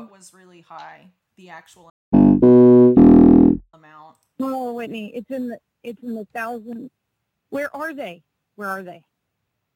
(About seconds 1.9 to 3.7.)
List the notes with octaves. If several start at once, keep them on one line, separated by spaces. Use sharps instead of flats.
G1
B2
E1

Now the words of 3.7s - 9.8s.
amount. Oh, Whitney, it's in the it's in the thousands. Where are they? Where are they?